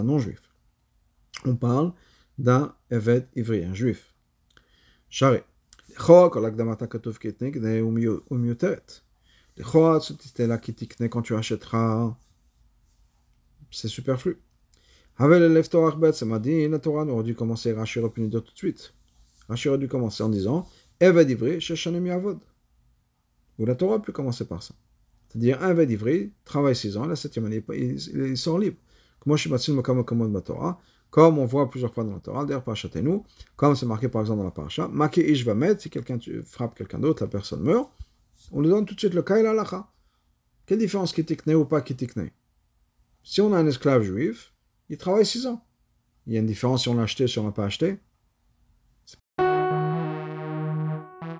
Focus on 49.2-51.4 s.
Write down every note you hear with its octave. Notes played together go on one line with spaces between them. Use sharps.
D#3 F#4
D#3
E3
D#3
E3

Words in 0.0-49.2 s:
un non-juif. On parle d'un evet ivri, un juif. Charé. quand tu achèteras, c'est superflu. Havel le Torah ça m'a dit, la Torah aurait dû commencer, Rashi aurait pu tout de suite. Rashi aurait dû commencer en disant, Eved Ivri, Sheshanem Yavod. Ou la Torah a pu commencer par ça. C'est-à-dire, un Eved Ivri travaille 6 ans, la septième année, il, sort libre. Comme on voit plusieurs fois dans la Torah, d'ailleurs, nous comme c'est marqué par exemple dans la Parasha, Make Ish va mettre, si quelqu'un frappe quelqu'un d'autre, la personne meurt, on lui donne tout de suite le et la Quelle différence qui tikne ou pas qui tikne Si on a un esclave juif, il travaille 6 ans. Il y a une différence si on l'a acheté, si on l'a pas acheté. C'est